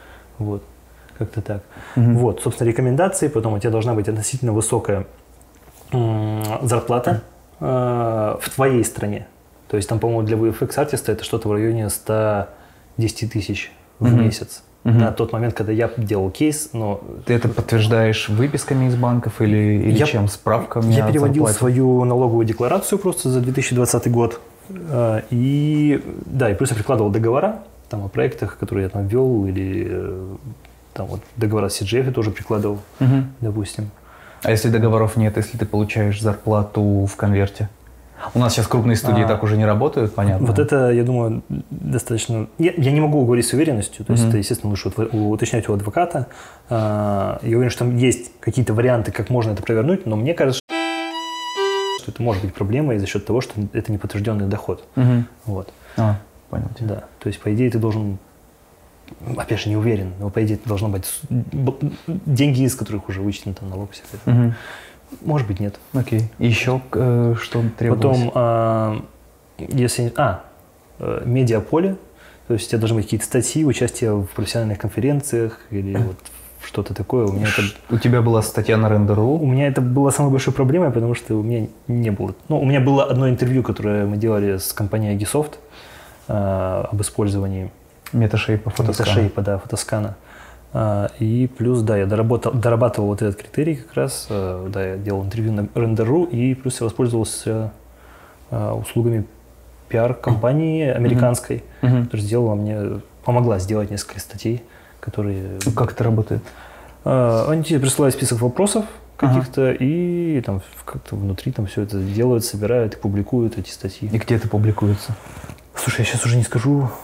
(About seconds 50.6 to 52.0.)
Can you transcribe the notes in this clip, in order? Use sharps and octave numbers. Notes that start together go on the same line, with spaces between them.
E4 G5
B5
G4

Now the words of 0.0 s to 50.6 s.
Вот, как-то так. Мгм. Вот, собственно, рекомендации, потом у тебя должна быть относительно высокая зарплата э, в твоей стране. То есть там, по-моему, для VFX артиста это что-то в районе 110 тысяч в Мгм. месяц. Мгм. На тот момент, когда я делал кейс, но Ты это подтверждаешь выписками из банков или, или Я- чем? Справками я переводил зарплате? свою налоговую декларацию просто за 2020 год. Э, И да, и плюс я прикладывал договора там о проектах, которые я там вел, или э, там вот договора с CGF я тоже прикладывал, Мгм. допустим. А если договоров нет, если ты получаешь зарплату в конверте? У нас сейчас крупные студии А. так уже не работают, понятно. Вот это, я думаю, достаточно... Я, я не могу говорить с уверенностью, то есть Мгм. это, естественно, лучше уточнять у адвоката. А, Я уверен, что там есть какие-то варианты, как можно это провернуть, но мне кажется,